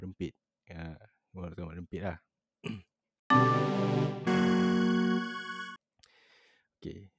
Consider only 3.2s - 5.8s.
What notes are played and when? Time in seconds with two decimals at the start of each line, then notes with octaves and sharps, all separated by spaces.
3.30 B2 D3 G3 C4 D6
4.27 F#3 A#3 F#4 C#6 F#6 G#6